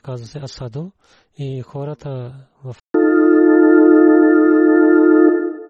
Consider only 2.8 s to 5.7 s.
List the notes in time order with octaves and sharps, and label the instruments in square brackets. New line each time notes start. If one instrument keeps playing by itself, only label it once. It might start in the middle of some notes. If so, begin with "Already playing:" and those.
[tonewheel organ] D#4 F4 A4